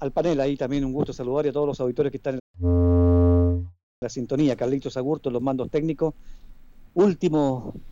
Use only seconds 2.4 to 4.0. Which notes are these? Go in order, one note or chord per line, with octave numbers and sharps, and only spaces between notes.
F2